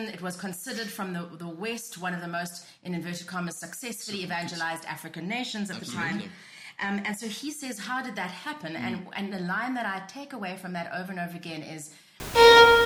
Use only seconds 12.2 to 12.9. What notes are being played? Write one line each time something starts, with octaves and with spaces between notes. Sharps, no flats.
A#4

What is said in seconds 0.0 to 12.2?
It was considered from the, the West one of the most, in inverted commas, successfully evangelized African nations at the time. Um, and so he says, how did that happen? Mm. And, and the line that I take away from that over and over again is,